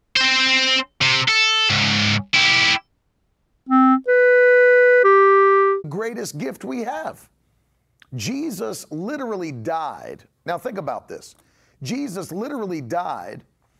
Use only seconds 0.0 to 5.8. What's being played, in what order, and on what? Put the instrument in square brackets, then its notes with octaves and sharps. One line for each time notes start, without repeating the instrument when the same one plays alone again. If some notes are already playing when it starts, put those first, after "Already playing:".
[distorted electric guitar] C4 C5
C3
A4
C#2 G#2
E4 G4
[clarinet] C4
B4
G4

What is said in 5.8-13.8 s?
greatest gift we have. Jesus literally died. Now think about this. Jesus literally died